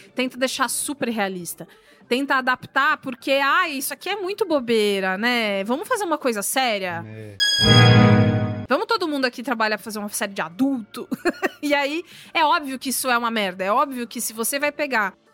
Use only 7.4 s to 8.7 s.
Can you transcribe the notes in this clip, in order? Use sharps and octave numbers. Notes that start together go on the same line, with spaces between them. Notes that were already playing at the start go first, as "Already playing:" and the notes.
Already playing: G#6
A#1 G#2 D#3 G#3 B3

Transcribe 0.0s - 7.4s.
tenta deixar super realista. Tenta adaptar, porque, ah, isso aqui é muito bobeira, né? Vamos fazer uma coisa séria? É.